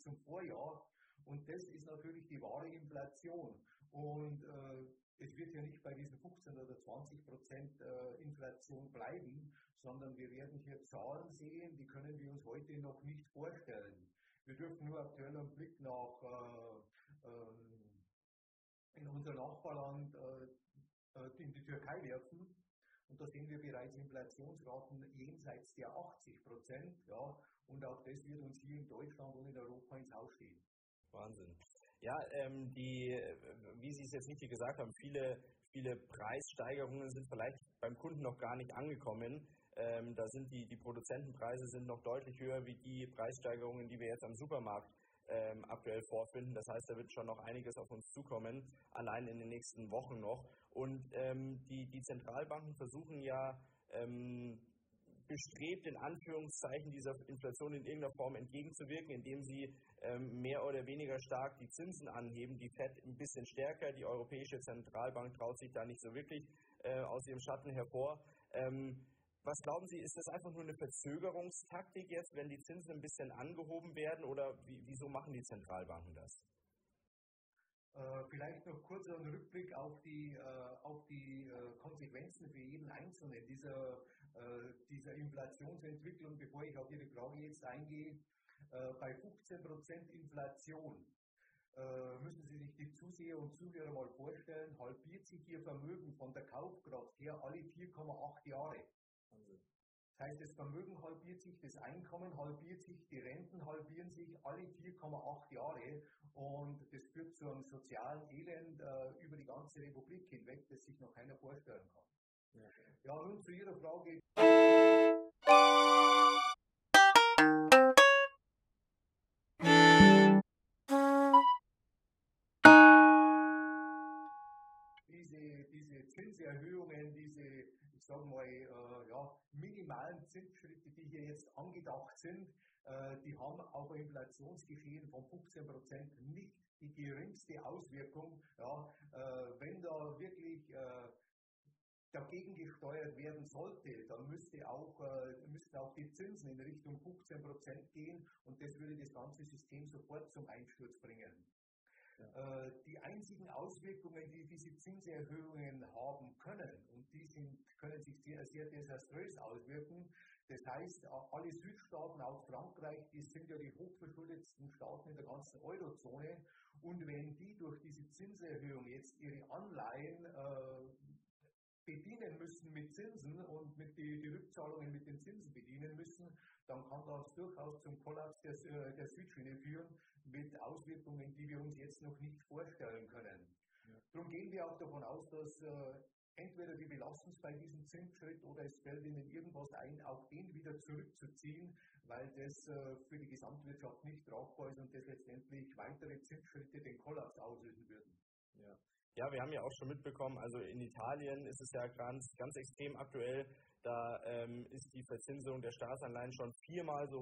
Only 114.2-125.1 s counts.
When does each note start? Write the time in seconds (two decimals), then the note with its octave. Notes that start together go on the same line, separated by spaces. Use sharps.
114.37 E4 A4
115.47 D4 B4 D5 F#5 G5 C6 D6 D#7
116.94 G4
117.15 A#4
117.38 D#3
117.72 C4
117.97 C#5
119.61 E3 D4 A4
120.00 G3
120.89 C#4
121.33 B5
122.65 D#4 G#5 C#6 F#6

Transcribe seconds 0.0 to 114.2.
zum Vorjahr. Und das ist natürlich die wahre Inflation. Und äh, es wird ja nicht bei diesen 15 oder 20 Prozent äh, Inflation bleiben, sondern wir werden hier Zahlen sehen, die können wir uns heute noch nicht vorstellen. Wir dürfen nur aktuell einen Blick nach äh, ähm, in unser Nachbarland, äh, äh, in die Türkei werfen. Und da sehen wir bereits Inflationsraten jenseits der 80 Prozent. Ja, und auch das wird uns hier in Deutschland und in Europa ins Haus stehen. Wahnsinn. Ja, ähm, die, wie Sie es jetzt richtig gesagt haben, viele, viele Preissteigerungen sind vielleicht beim Kunden noch gar nicht angekommen. Ähm, da sind die, die Produzentenpreise sind noch deutlich höher wie die Preissteigerungen, die wir jetzt am Supermarkt ähm, aktuell vorfinden. Das heißt, da wird schon noch einiges auf uns zukommen, allein in den nächsten Wochen noch. Und ähm, die, die Zentralbanken versuchen ja ähm, bestrebt, in Anführungszeichen dieser Inflation in irgendeiner Form entgegenzuwirken, indem sie ähm, mehr oder weniger stark die Zinsen anheben. Die FED ein bisschen stärker, die Europäische Zentralbank traut sich da nicht so wirklich äh, aus ihrem Schatten hervor. Ähm, was glauben Sie, ist das einfach nur eine Verzögerungstaktik jetzt, wenn die Zinsen ein bisschen angehoben werden oder wie, wieso machen die Zentralbanken das? Äh, vielleicht noch kurz ein Rückblick auf die, äh, auf die äh, Konsequenzen für jeden Einzelnen dieser, dieser Inflationsentwicklung, bevor ich auf Ihre Frage jetzt eingehe. Bei 15% Inflation müssen Sie sich die Zuseher und Zuhörer mal vorstellen, halbiert sich Ihr Vermögen von der Kaufkraft her alle 4,8 Jahre. Das heißt, das Vermögen halbiert sich, das Einkommen halbiert sich, die Renten halbieren sich alle 4,8 Jahre und das führt zu einem sozialen Elend äh, über die ganze Republik hinweg, das sich noch keiner vorstellen kann. Ja, nun zu Ihrer Frage,